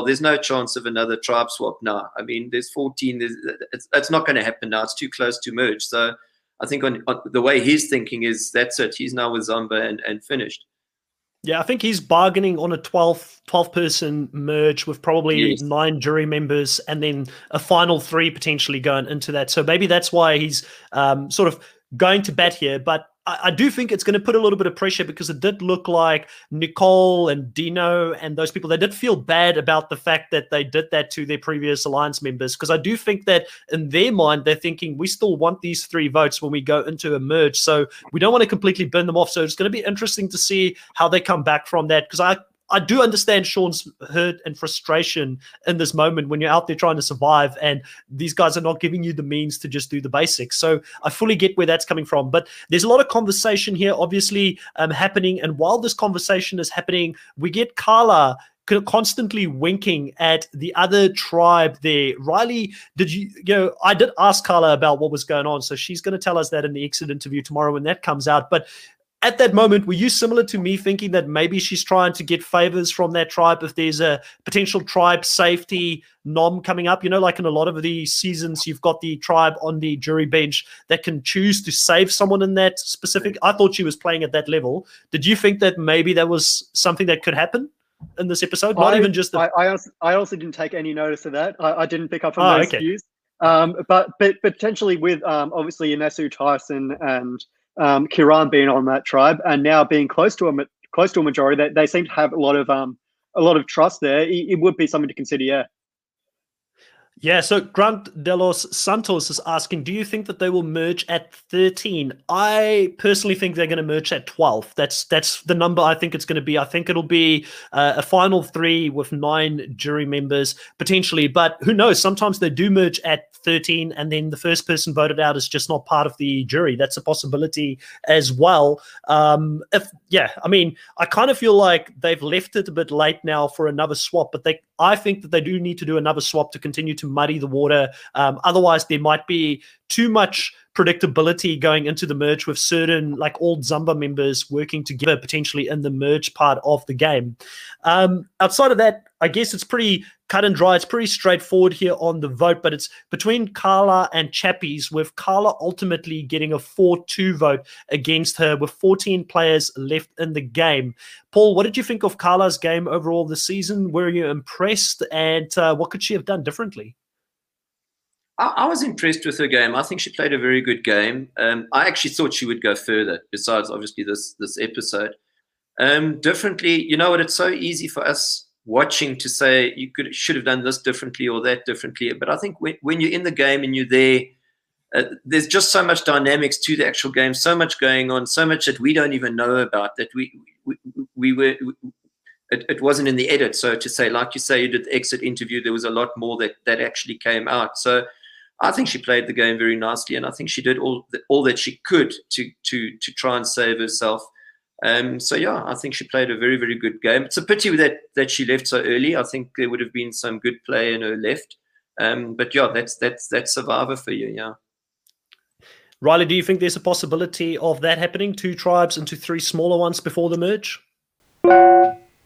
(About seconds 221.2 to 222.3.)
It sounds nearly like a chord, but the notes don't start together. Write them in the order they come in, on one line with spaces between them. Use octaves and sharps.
F4 C#5 F#5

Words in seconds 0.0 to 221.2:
There's no chance of another tribe swap now. I mean, there's 14. There's, it's, it's not going to happen now. It's too close to merge. So I think on, on, the way he's thinking is that's it. He's now with Zamba and, and finished. Yeah, I think he's bargaining on a 12, 12 person merge with probably yes. nine jury members and then a final three potentially going into that. So maybe that's why he's um, sort of going to bat here. But I, do think it's going to put a little bit of pressure because it did look like Nicole and Dino and those people, they did feel bad about the fact that they did that to their previous alliance members. Because I do think that in their mind, they're thinking we still want these three votes when we go into a merge. So we don't want to completely burn them off. So it's going to be interesting to see how they come back from that. Because I I do understand Sean's hurt and frustration in this moment when you're out there trying to survive and these guys are not giving you the means to just do the basics. So I fully get where that's coming from. But there's a lot of conversation here, obviously, um, happening. And while this conversation is happening, we get Carla constantly winking at the other tribe there. Riley, did you, you know, I did ask Carla about what was going on. So she's going to tell us that in the exit interview tomorrow when that comes out. But at that moment, were you similar to me thinking that maybe she's trying to get favors from that tribe if there's a potential tribe safety nom coming up? You know, like in a lot of the seasons, you've got the tribe on the jury bench that can choose to save someone in that specific. I thought she was playing at that level. Did you think that maybe that was something that could happen? In this episode, not I, even just the. I, I, also, I also didn't take any notice of that. I, I didn't pick up on oh, those okay. views. Um, but but potentially with um, obviously Anesu Tyson and um, Kiran being on that tribe and now being close to a close to a majority, they, they seem to have a lot of um, a lot of trust there. It, it would be something to consider. Yeah. Yeah, so Grant Delos Santos is asking, do you think that they will merge at 13? I personally think they're going to merge at 12. That's that's the number I think it's going to be. I think it'll be uh, a final three with nine jury members potentially, but who knows? Sometimes they do merge at 13 and then the first person voted out is just not part of the jury. That's a possibility as well. Um, if yeah, I mean, I kind of feel like they've left it a bit late now for another swap, but they I think that they do need to do another swap to continue to muddy the water. Um, otherwise, there might be too much predictability going into the merge with certain like old Zamba members working together potentially in the merge part of the game. Um, outside of that, I guess it's pretty cut and dry. It's pretty straightforward here on the vote, but it's between Carla and Chappies, with Carla ultimately getting a 4 2 vote against her with 14 players left in the game. Paul, what did you think of Carla's game overall this season? Were you impressed? And uh, what could she have done differently? I, I, was impressed with her game. I think she played a very good game. Um, I actually thought she would go further, besides obviously this this episode. Um, differently, you know what? It's so easy for us watching to say you could should have done this differently or that differently. But I think when, when you're in the game and you're there, uh, there's just so much dynamics to the actual game, so much going on, so much that we don't even know about that we we, we were. It, it wasn't in the edit, so to say, like you say, you did the exit interview. There was a lot more that that actually came out. So I think she played the game very nicely, and I think she did all all that she could to to to try and save herself. Um, so yeah, I think she played a very very good game. It's a pity that that she left so early. I think there would have been some good play in her left. Um, but yeah, that's that's that's survivor for you. Yeah. Riley, do you think there's a possibility of that happening? Two tribes into three smaller ones before the merge?